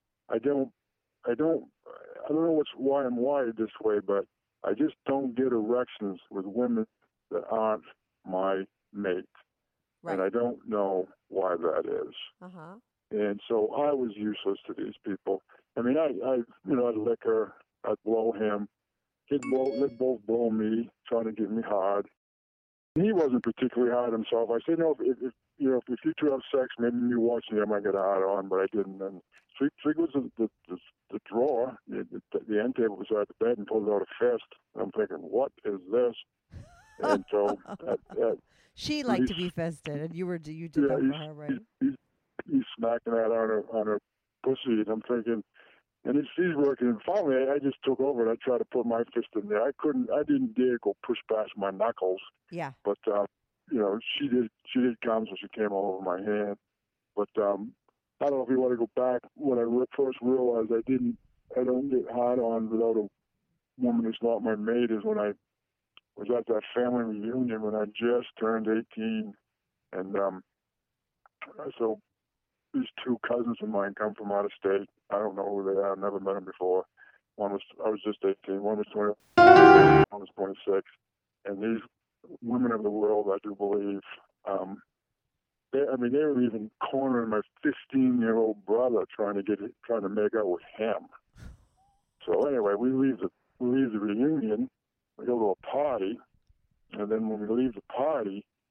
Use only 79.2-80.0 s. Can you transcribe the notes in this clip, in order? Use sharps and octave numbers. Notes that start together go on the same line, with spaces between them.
F4
F#4
E3 G4
D2